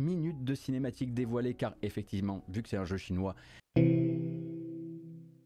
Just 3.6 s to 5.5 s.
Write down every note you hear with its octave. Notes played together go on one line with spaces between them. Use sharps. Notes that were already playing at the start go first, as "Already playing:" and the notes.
C3 E3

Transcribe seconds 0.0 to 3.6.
minutes de cinématiques dévoilées car effectivement, vu que c'est un jeu chinois,